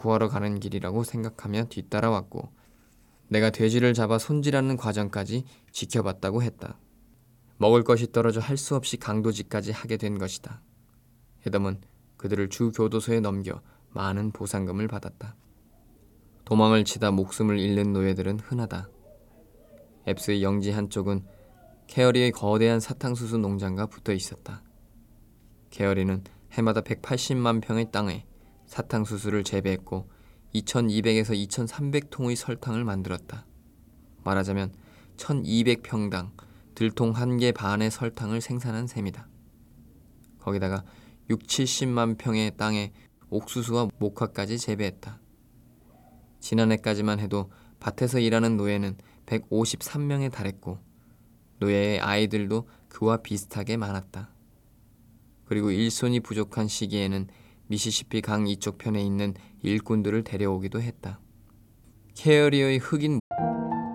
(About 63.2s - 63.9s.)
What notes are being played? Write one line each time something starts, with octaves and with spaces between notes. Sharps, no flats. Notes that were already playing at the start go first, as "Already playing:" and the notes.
F5
E3 A#3 G5
A5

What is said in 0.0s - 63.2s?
구하러 가는 길이라고 생각하며 뒤따라왔고 내가 돼지를 잡아 손질하는 과정까지 지켜봤다고 했다. 먹을 것이 떨어져 할수 없이 강도질까지 하게 된 것이다. 해덤은 그들을 주 교도소에 넘겨 많은 보상금을 받았다. 도망을 치다 목숨을 잃는 노예들은 흔하다. 앱스의 영지 한쪽은 케어리의 거대한 사탕수수 농장과 붙어 있었다. 케어리는 해마다 180만 평의 땅에 사탕수수를 재배했고 2200에서 2300통의 설탕을 만들었다. 말하자면 1200평당 들통 한개 반의 설탕을 생산한 셈이다. 거기다가 6, 70만 평의 땅에 옥수수와 목화까지 재배했다. 지난해까지만 해도 밭에서 일하는 노예는 153명에 달했고 노예의 아이들도 그와 비슷하게 많았다. 그리고 일손이 부족한 시기에는 미시시피 강 이쪽 편에 있는 일꾼들을 데려오기도 했다. 케어리어의 흑인